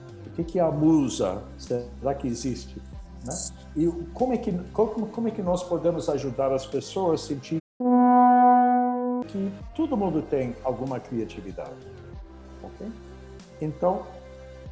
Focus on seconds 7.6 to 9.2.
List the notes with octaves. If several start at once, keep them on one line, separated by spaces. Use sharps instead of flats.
B3